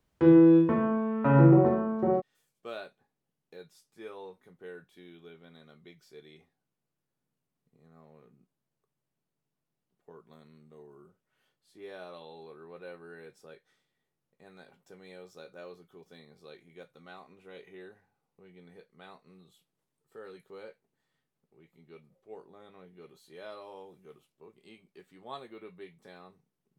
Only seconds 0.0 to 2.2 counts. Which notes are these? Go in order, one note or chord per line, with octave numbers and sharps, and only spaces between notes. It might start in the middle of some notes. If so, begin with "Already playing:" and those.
E3
A3
C#3
E3
F#3
A3
F#3